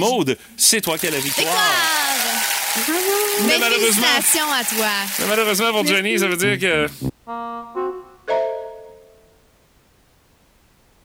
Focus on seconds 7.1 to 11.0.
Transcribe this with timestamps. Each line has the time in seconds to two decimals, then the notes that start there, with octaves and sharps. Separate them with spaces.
7.28 A#3
7.76 C4 F#4
8.28 A4 C5 D#5 E5 A#5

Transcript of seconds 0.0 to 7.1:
Maude, c'est toi qui as la victoire. Mais Mais malheureusement- à toi. Mais malheureusement pour Jenny, ça veut dire que